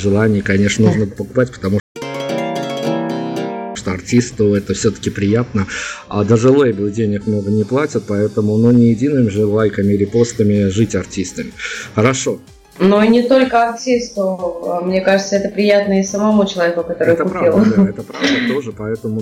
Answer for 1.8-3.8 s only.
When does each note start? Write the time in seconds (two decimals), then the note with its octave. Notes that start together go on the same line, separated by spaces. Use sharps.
1.96 A#4
2.02 C#3 C5
2.14 C#5
2.20 E5
2.29 E3 G3 A#3
2.38 F5
2.55 C#3 F5
2.63 E5
2.70 C#5
2.77 E5
2.83 E3 G3 A#3
3.09 C3
3.36 G3 A#3